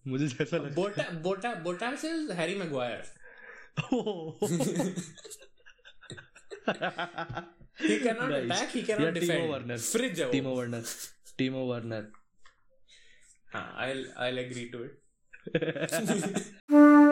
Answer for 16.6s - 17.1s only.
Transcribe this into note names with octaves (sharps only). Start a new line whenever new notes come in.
D4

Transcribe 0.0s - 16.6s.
मुझे जैसा लगता बोटा बोटा Bottas is Harry Maguire he cannot Nice. attack he cannot Yeah, Timo defend. Werner. fridge है टीमो वर्नर टीमो वर्नर हाँ I'll I'll agree to it.